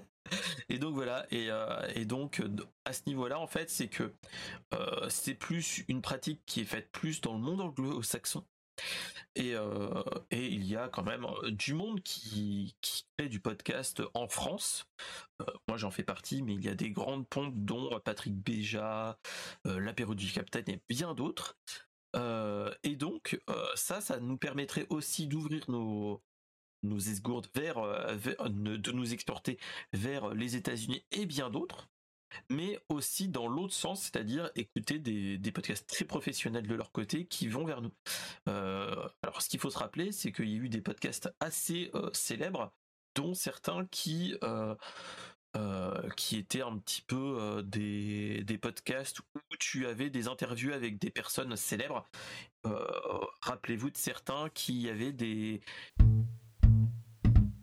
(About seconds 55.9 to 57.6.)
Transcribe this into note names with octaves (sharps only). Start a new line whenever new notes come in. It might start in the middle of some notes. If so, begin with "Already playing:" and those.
A2
A2
A2
G#2